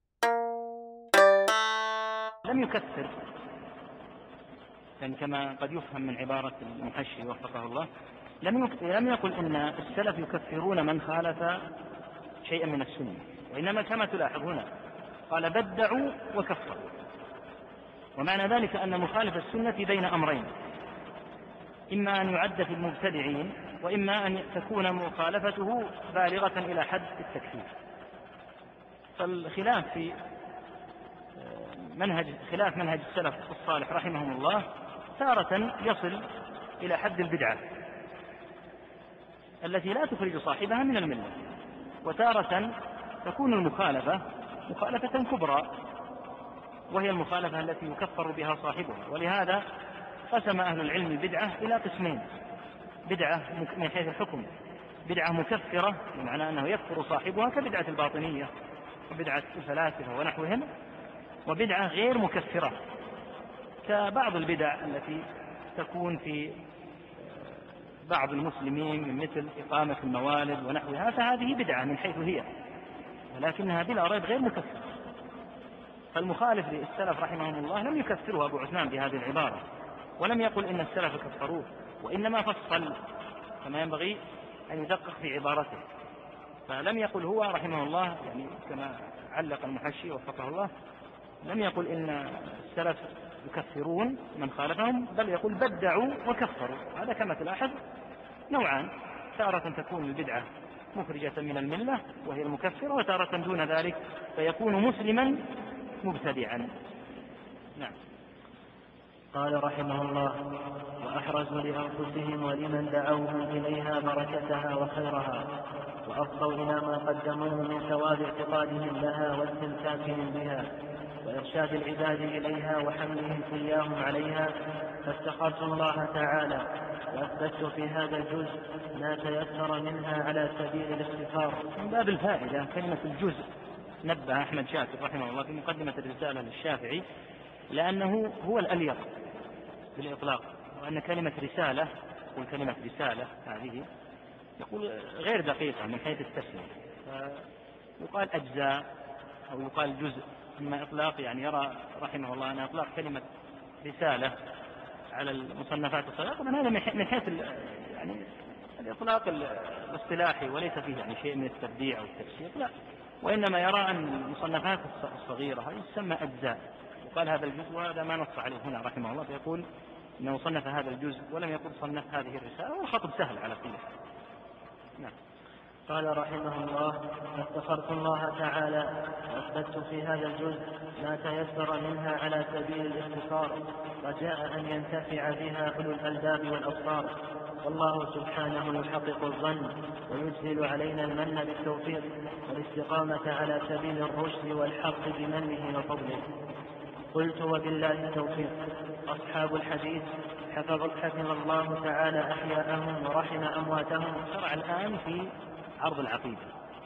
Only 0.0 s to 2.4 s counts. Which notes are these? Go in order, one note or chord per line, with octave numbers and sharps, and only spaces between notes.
A#3
G3 D5
A3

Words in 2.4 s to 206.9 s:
لم يكثر يعني كما قد يفهم من عبارة المحشي وفقه الله لم لم يقل إن السلف يكفرون من خالف شيئا من السنة وإنما كما تلاحظ هنا قال بدعوا وكفروا. ومعنى ذلك أن مخالف السنة بين أمرين إما أن يعد في المبتدعين وإما أن تكون مخالفته بالغة إلى حد التكفير. فالخلاف في منهج خلاف منهج السلف الصالح رحمهم الله تارة يصل إلى حد البدعة التي لا تخرج صاحبها من الملة وتارة تكون المخالفة مخالفة كبرى وهي المخالفة التي يكفر بها صاحبها ولهذا قسم أهل العلم البدعة إلى قسمين بدعة من حيث الحكم بدعة مكفرة بمعنى أنه يكفر صاحبها كبدعة الباطنية وبدعة الفلاسفة ونحوهم وبدعة غير مكفرة كبعض البدع التي تكون في بعض المسلمين من مثل إقامة الموالد ونحوها فهذه بدعة من حيث هي ولكنها بلا ريب غير مكفرة. فالمخالف للسلف رحمهم الله لم يكفره أبو عثمان بهذه العبارة ولم يقل إن السلف كفروه وإنما فصل كما ينبغي أن يدقق في عبارته. فلم يقل هو رحمه الله يعني كما علق المحشي وفقه الله لم يقل إن السلف يكفرون من خالفهم بل يقول بدعوا وكفروا. هذا كما تلاحظ نوعان. تارة تكون البدعة مخرجة من الملة وهي المكفرة وتارة دون ذلك فيكون مسلما مبتدعا. نعم. قال رحمه الله وأحرزوا لأنفسهم ولمن دعوهم إليها بركتها وخيرها وأفضوا إلى ما قدموه من ثواب اعتقادهم لها واستمساكهم بها. وإرشاد العباد إليها وحملهم إياهم عليها فافتقرت الله تعالى وأثبت في هذا الجزء ما تيسر منها على سبيل الاختصار من باب الفائدة كلمة الجزء نبه أحمد شاكر رحمه الله في مقدمة الرسالة للشافعي لأنه هو الأليق بالإطلاق وأن كلمة رسالة يقول كلمة رسالة هذه يقول غير دقيقة من حيث التسمية. يقال أجزاء أو يقال جزء. أما إطلاق يعني يرى رحمه الله أن إطلاق كلمة رسالة على المصنفات الصغيرة طبعا هذا من حيث يعني الإطلاق الاصطلاحي وليس فيه يعني شيء من التبديع أو التفسير لا. وإنما يرى أن المصنفات الصغيرة هذه تسمى أجزاء. وقال هذا الجزء وهذا ما نص عليه هنا رحمه الله فيقول أنه صنف هذا الجزء ولم يقل صنف هذه الرسالة والخطب سهل على كل حال. نعم. قال رحمه الله فافتخرت الله تعالى واثبت في هذا الجزء ما تيسر منها على سبيل الاختصار رجاء أن ينتفع بها أولو الألباب والأبصار. والله سبحانه يحقق الظن ويجزل علينا المن بالتوفيق والاستقامة على سبيل الرشد والحق بمنه وفضله. قلت وبالله التوفيق. أصحاب الحديث حفظ حفظ الله تعالى أحياءهم ورحم أمواتهم. شرع الآن في عرض العقيدة.